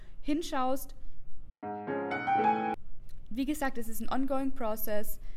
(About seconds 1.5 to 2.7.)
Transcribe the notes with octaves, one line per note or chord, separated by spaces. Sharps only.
G#2
F3 G#3 C#4
B1 F#5
G5
A2 E3 A3
G#5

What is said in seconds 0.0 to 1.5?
hinschaust,